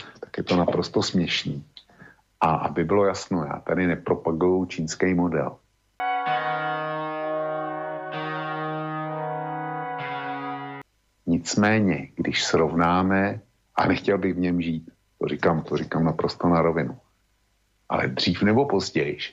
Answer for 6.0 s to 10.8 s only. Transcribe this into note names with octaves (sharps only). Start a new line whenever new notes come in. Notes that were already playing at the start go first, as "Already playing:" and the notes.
Already playing: C#4 B4 F#5
D#3
D#4 F#4 C#5 F#5
D#3
C#4 B4 F#5
C#3